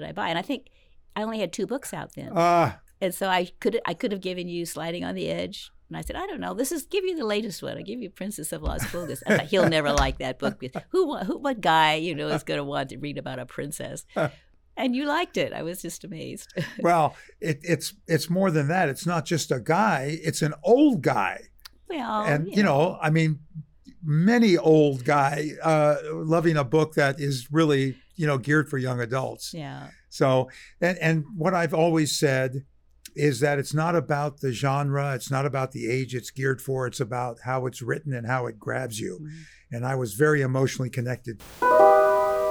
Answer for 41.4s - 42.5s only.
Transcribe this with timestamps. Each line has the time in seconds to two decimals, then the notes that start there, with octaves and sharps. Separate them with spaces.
41.62 B4
41.71 D#5
41.79 G4